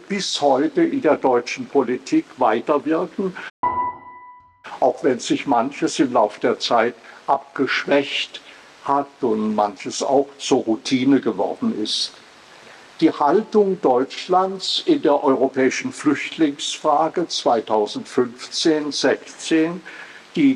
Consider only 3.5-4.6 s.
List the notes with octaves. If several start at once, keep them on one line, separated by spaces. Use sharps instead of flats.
B5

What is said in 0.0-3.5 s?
bis heute in der deutschen Politik weiterwirken,